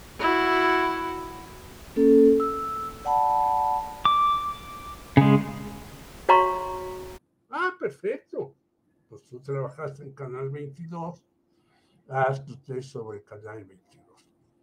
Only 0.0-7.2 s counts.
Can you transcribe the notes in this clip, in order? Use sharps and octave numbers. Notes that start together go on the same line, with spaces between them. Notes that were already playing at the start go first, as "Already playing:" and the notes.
E4 F#4
A#3 C#4 A4
E6
D5 F#5 A5 B5
D6
C#3 G#3
F#4 C#5 F5 A#5 C6 C#6